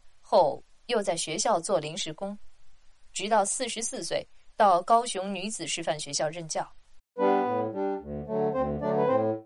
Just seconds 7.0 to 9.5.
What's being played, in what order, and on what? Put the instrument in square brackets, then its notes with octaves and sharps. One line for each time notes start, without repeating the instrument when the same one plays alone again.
[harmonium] G3 B3 D4 B4
A2
G3 D4
D2
D3 F#3 A3
D2 C4 C5
D3 F#3 A3 D4 D5
B4
A2 C4 C5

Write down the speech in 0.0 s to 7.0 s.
后又在学校做临时工，直到四十四岁到高雄女子师范学校任教。